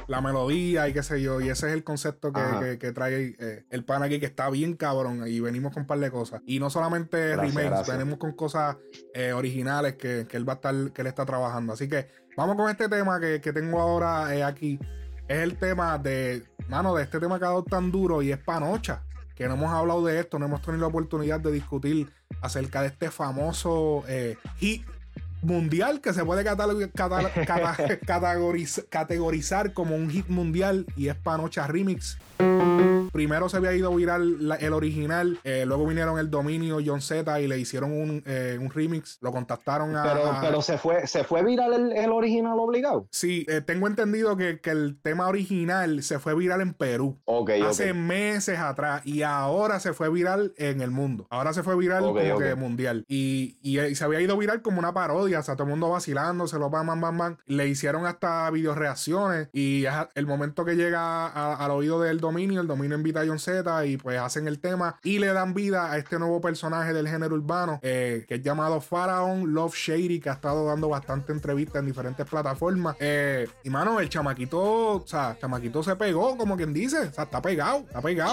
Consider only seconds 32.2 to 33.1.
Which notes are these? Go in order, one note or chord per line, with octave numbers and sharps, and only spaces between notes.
F#3
F3
F#3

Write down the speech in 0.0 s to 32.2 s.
la melodía y qué sé yo. Y ese es el concepto que, Ajá. que- que trae eh, el pan aquí, que está bien cabrón. Y venimos con un par de cosas. Y no solamente Gracias, remakes, gracias. venimos con cosas eh, originales que, que él va a estar, que él está trabajando. Así que vamos con este tema que, que tengo ahora eh, aquí. Es el tema de, mano, de este tema que ha dado tan duro y es Panocha. Que no hemos hablado de esto, no hemos tenido la oportunidad de discutir acerca de este famoso hit mundial que se puede catalog- categoriz- categorizar como un hit mundial y es Panocha Remix.